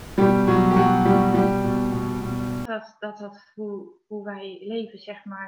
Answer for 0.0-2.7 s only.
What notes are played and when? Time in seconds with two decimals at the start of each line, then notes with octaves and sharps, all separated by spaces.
0.18 B2 G3 G4
0.47 B2 F#3 F#4
0.71 G4
0.76 B2 F#3 F#4
1.05 B2 G3 G4
1.34 B2 G3 G4
1.64 B2
1.92 B2
2.21 B2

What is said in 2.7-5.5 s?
dat, dat, dat hoe, hoe wij leven, zeg maar,